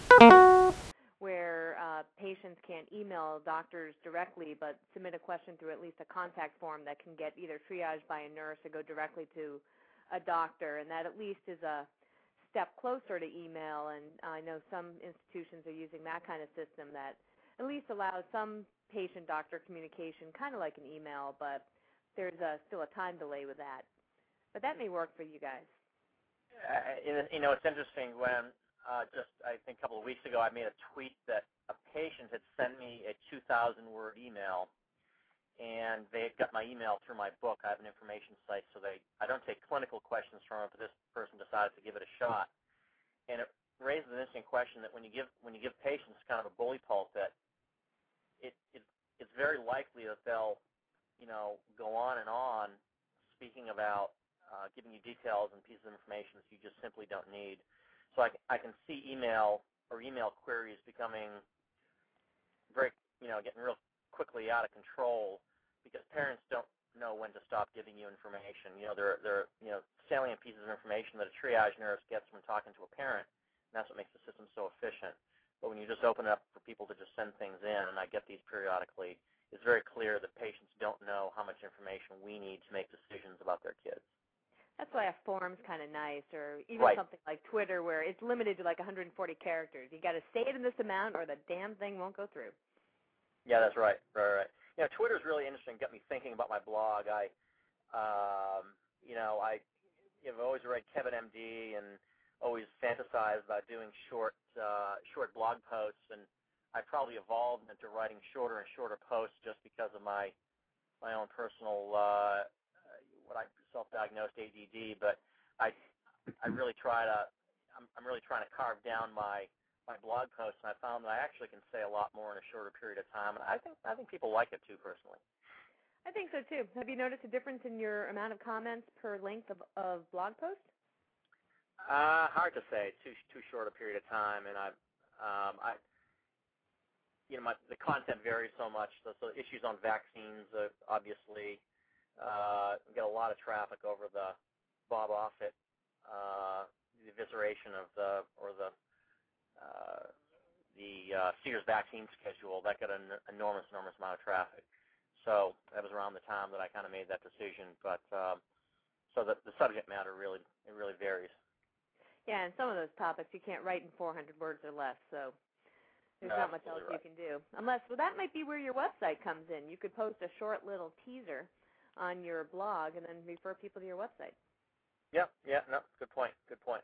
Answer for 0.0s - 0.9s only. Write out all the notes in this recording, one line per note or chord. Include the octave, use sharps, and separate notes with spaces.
B4
A#3
F#4